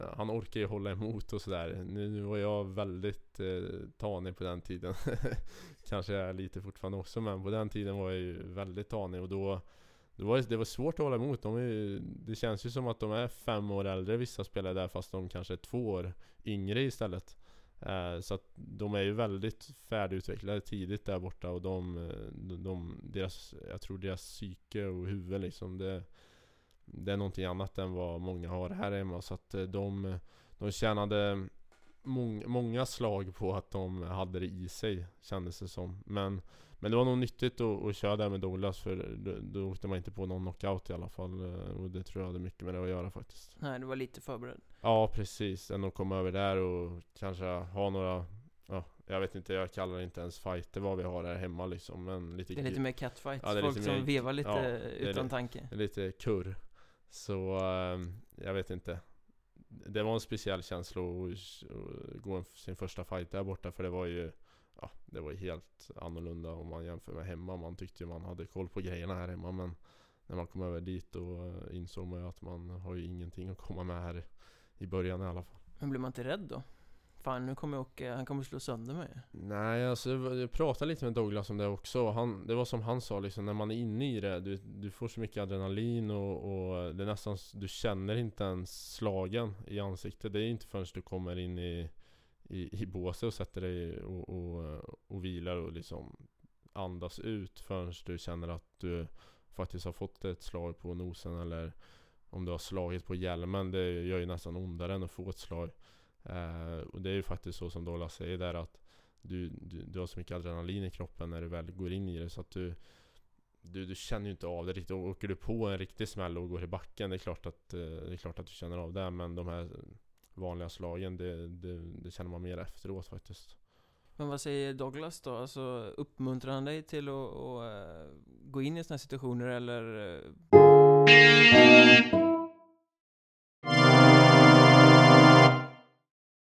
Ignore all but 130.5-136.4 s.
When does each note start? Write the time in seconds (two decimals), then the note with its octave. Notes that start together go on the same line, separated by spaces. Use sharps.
130.53 D3 F4 G#4
131.08 A#3
131.51 B2 D#4
132.13 E4
133.65 C3 D#3 B3 D5 F5 C6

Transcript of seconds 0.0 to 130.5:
Han orkar ju hålla emot och sådär. Nu, nu var jag väldigt uh, tanig på den tiden. Kanske är lite fortfarande också men på den tiden var jag ju väldigt tanig och då det var, det var svårt att hålla emot. De är, det känns ju som att de är fem år äldre vissa spelare där fast de kanske är två år yngre istället. Eh, så att de är ju väldigt färdigutvecklade tidigt där borta och de, de, de, deras, jag tror deras psyke och huvud liksom det, det är någonting annat än vad många har här hemma. Så att eh, de, de tjänade mång, många slag på att de hade det i sig kändes det som. Men, men det var nog nyttigt att, att köra där med Douglas för då, då åkte man inte på någon knockout i alla fall. Eh, och det tror jag hade mycket med det att göra faktiskt. Nej, du var lite förberedd. Ja, precis. Än att komma över där och kanske ha några Ja, jag vet inte, jag kallar det inte ens fighter vad vi har här hemma liksom men lite Det är lite mer catfight, ja, folk som mer, vevar lite ja, utan tanke Lite kurr Så, um, jag vet inte det var en speciell känsla att gå sin första fight där borta för det var ju Ja, det var helt annorlunda om man jämför med hemma. Man tyckte ju man hade koll på grejerna här hemma men När man kom över dit då insåg man ju att man har ju ingenting att komma med här i början i alla fall. Men blir man inte rädd då? Fan nu kommer åka, han kommer slå sönder mig Nej alltså jag pratade lite med Douglas om det också han, Det var som han sa liksom när man är inne i det Du, du får så mycket adrenalin och, och det är nästan Du känner inte ens slagen i ansiktet Det är inte förrän du kommer in i i, i båset och sätter dig och, och, och vilar och liksom Andas ut förrän du känner att du Faktiskt har fått ett slag på nosen eller Om du har slagit på hjälmen Det gör ju nästan ondare än att få ett slag Eh, och det är ju faktiskt så som Dola säger där att du, du, du har så mycket adrenalin i kroppen när du väl går in i det så att du du, du känner ju inte av det riktigt. Och åker du på en riktig smäll och går i backen, det är klart att, eh, det är klart att du känner av det. Men de här vanliga slagen, det, det, det känner man mer efteråt faktiskt. Men vad säger Douglas då? Alltså uppmuntrar han dig till att, att uh, gå in i sådana situationer eller uh,